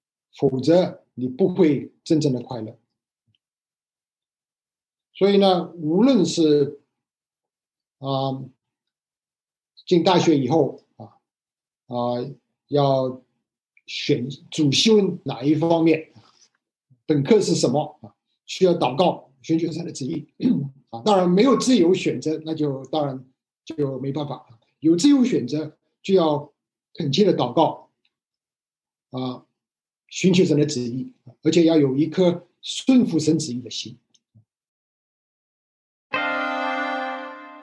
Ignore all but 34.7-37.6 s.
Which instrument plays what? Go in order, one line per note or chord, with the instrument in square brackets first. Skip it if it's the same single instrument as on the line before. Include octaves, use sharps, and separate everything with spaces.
[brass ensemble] C4 G5 [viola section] D4 [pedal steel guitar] C5 D#5 F5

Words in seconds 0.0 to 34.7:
否则。你不会真正的快乐，所以呢，无论是啊进大学以后啊啊要选主修哪一方面，本科是什么啊？需要祷告，寻求神的旨意啊。当然没有自由选择，那就当然就没办法。有自由选择，就要恳切的祷告啊。寻求神的旨意，而且要有一颗顺服神旨意的心。